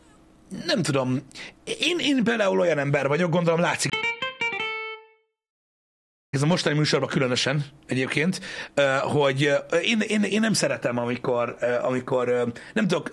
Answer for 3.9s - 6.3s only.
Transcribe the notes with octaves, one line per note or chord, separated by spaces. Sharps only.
A4
A#4
C5
A#4
G4
A4